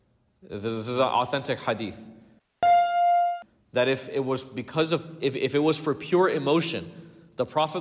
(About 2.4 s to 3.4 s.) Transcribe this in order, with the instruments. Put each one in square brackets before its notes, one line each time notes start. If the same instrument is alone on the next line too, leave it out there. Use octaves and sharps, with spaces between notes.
[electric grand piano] F5